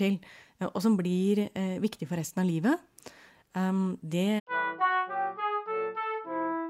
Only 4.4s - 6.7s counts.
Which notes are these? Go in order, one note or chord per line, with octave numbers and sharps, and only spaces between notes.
A2 E3 G3 B4
F#4
A#2 F#3 G4
G#4
A#2 F#3 A4
A4
C3 F3 E4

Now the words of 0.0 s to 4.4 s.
til, og som blir viktig for resten av livet. Det